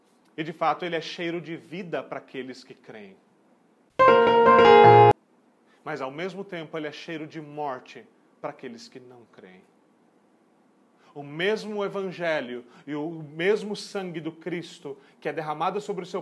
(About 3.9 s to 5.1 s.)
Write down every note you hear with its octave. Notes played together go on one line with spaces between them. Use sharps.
C5
A#3 A#4
A#4
A#3 C5
A#4
G#4
A#2 G#4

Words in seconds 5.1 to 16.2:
Mas ao mesmo tempo ele é cheiro de morte para aqueles que não creem. O mesmo evangelho e o mesmo sangue do Cristo que é derramado sobre o seu